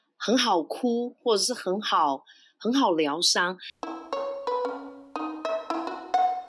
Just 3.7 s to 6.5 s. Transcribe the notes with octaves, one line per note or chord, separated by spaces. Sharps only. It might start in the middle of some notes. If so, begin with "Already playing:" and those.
E4
C#5
B4
C#4
D#4
E5
E4
F#4
F#5